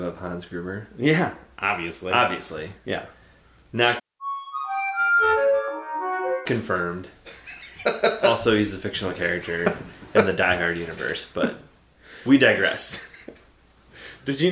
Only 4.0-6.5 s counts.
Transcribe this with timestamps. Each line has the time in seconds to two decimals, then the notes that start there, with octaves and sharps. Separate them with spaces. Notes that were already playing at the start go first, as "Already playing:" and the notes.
4.22 C#6
4.53 D#6
4.66 G5
4.94 F6
5.19 A4
5.34 C#5
5.50 D6
5.69 D#4
5.97 F#4
6.24 C5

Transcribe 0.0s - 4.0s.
of Hans Gruber. Yeah, obviously. Obviously. Yeah. Not